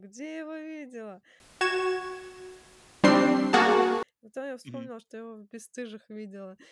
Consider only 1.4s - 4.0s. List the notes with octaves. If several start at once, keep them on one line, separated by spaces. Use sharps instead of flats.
F#4 G#6 E7
G3 C4 D4 C6 C7
A#3 F#4 G#4 A5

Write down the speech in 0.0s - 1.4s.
Где я его видела?